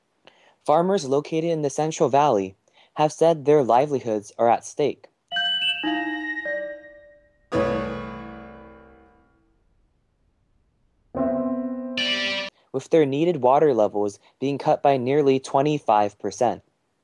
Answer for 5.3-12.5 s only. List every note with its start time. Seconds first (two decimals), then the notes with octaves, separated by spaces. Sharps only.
5.32 F5 G6 F#7
5.62 E7 F7
5.83 D#4 E4 F5 A#6
6.45 D5
7.52 C2 E3 A3 B4 C#5 D#6
11.15 B3 C4 E5
11.98 D5 G5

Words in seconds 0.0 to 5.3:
Farmers located in the Central Valley have said their livelihoods are at stake